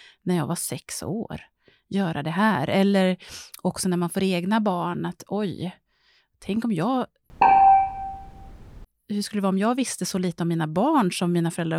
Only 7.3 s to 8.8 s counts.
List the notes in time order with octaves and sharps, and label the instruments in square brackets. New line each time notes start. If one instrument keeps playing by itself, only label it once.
[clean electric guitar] G5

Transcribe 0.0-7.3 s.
när jag var sex år, göra det här? Eller också när man får egna barn, att oj, tänk om jag